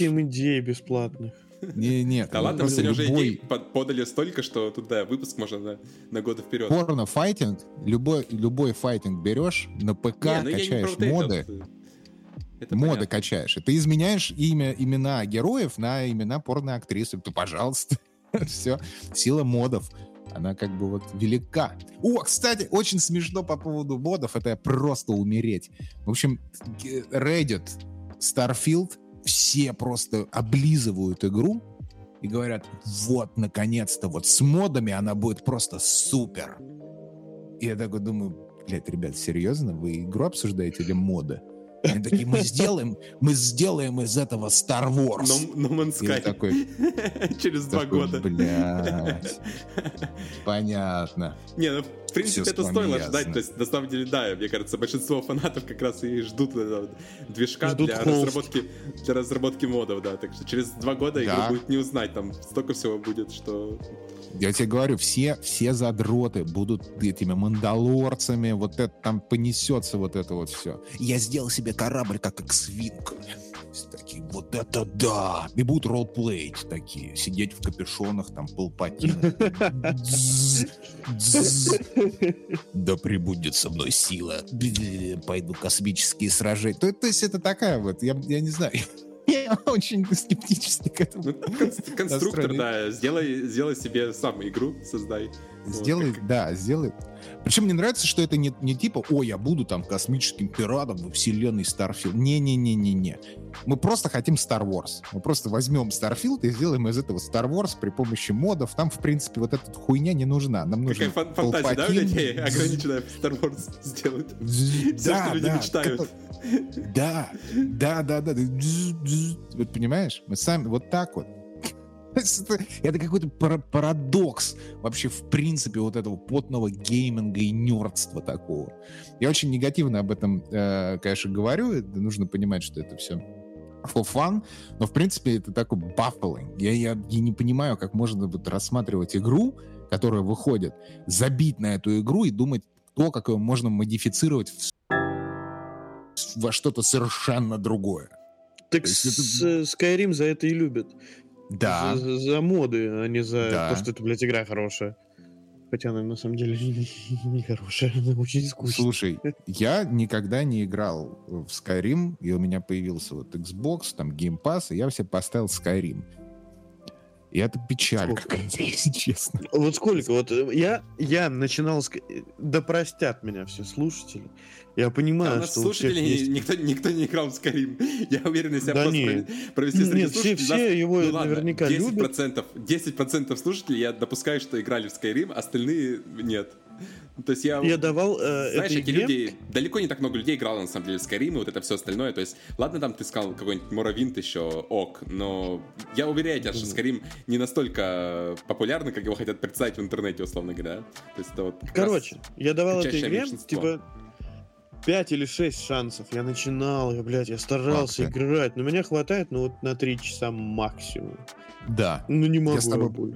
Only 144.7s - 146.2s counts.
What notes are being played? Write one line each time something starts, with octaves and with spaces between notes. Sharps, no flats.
F#1 E3 G4 E6 G#6 A6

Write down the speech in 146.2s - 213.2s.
во что-то совершенно другое. Так есть, это... Skyrim за это и любят. Да. За, за моды, а не за да. то, что это, блядь, игра хорошая. Хотя она на самом деле не хорошая, она очень скучная. Слушай, я никогда не играл в Skyrim, и у меня появился вот Xbox, там Game Pass, и я все поставил Skyrim. И это печаль какая-то, если честно. Вот сколько? Вот э, я, я начинал... с- э, Да простят меня все слушатели. Я А понимаю, у нас что слушатели, есть- никто, никто не играл в Skyrim. Я уверен, если я Да просто нет. прове- провести среди Нет, все, слушателей, все нас- его ну ладно, наверняка 10%, любят. 10% слушателей я допускаю, что играли в Skyrim, остальные нет. То есть я... Я давал э, Знаешь, эти игре- люди, далеко не так много людей играло на самом деле в Skyrim и вот это все остальное. То есть, ладно, там ты сказал какой-нибудь Моровинт еще ок, но я уверяю тебя, что Skyrim не настолько популярный, как его хотят представить в интернете, условно говоря. То есть это вот Короче, раз- я давал этой игре, меньшинство. типа, 5 или 6 шансов. Я начинал, я, блядь, я старался ты. играть, но меня хватает, ну, вот на 3 часа максимум. Да. Ну, не могу Я с тобой больше.